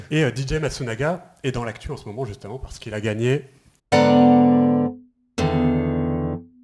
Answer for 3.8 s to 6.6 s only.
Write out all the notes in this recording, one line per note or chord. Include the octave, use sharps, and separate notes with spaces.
G#2 D3 B3 D5 F#5 A#5
E2 D3 D#3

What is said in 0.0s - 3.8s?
Et euh, DJ Matsunaga est dans l'actu en ce moment justement parce qu'il a gagné